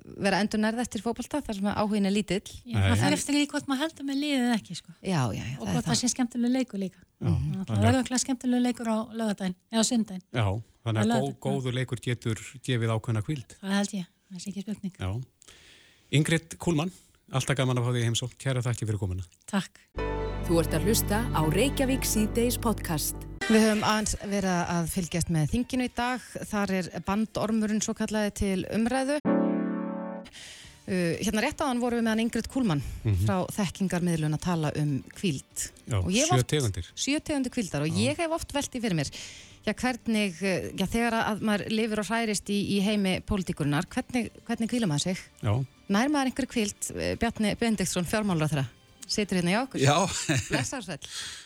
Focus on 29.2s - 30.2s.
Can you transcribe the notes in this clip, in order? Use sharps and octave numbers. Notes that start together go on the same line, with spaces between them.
F#3 A3 C4 D4 E4 C#5